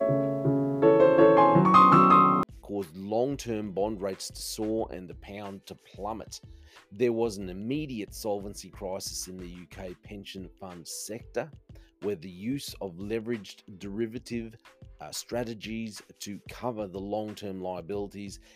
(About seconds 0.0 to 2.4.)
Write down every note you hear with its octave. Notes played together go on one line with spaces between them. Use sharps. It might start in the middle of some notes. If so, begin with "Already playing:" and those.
Already playing: A3 C#5 E5
C#3
C#3
E3 A4 C#5
C5
E3 A4 C#5
G#5 C6
F#3
C#6
C6 D#6
F#3 C#6 E6
C6 D#6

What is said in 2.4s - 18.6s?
caused long term bond rates to soar and the pound to plummet. There was an immediate solvency crisis in the UK pension fund sector, where the use of leveraged derivative uh, strategies to cover the long term liabilities